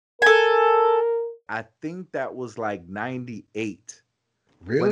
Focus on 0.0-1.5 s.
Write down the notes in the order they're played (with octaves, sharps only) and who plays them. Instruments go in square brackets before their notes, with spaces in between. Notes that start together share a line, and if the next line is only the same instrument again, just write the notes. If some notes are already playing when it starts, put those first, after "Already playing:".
[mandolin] A4 G#5 [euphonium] A#4